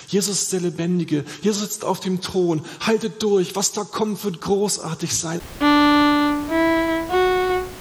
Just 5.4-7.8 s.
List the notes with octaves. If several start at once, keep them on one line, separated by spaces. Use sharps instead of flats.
D4
E4
F#4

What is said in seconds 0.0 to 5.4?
Jesus ist der Lebendige. Jesus sitzt auf dem Thron. Haltet durch. Was da kommt, wird großartig sein.